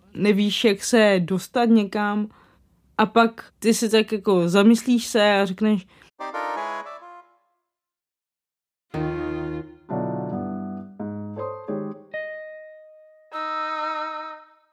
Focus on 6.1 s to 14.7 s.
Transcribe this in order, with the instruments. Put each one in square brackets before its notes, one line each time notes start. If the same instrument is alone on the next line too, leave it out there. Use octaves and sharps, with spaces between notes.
[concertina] C4 D#4 G4 C5 D5
D4 D#4 F4 A4 A#4
G#3 E4 G#4 B4 C#5 G#5
D5 E5
F4
[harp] D#2 [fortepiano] D#3 [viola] F4
[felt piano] B2 D3 F#3 D4 E4 F4
G2 B3 E4
G#2
A4 C5 C#5 C6 D#6
D#3 G#3 G4 G#4 C#5
[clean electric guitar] D#5
[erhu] D#4 [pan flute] E6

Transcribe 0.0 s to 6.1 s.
nevíš, jak se dostat někam a pak ty si tak jako zamyslíš se a řekneš,